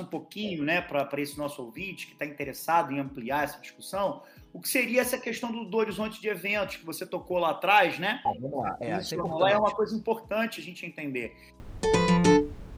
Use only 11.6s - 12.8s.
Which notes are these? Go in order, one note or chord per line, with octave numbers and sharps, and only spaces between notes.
A4
F3 B4
F3
D3 A4